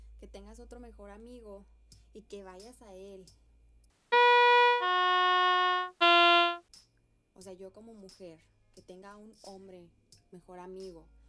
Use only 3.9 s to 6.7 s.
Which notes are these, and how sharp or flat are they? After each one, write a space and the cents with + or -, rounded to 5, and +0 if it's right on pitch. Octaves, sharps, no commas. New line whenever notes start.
B4 -30
F#4 -30
F4 -25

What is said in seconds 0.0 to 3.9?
que tengas otro mejor amigo y que vayas a él.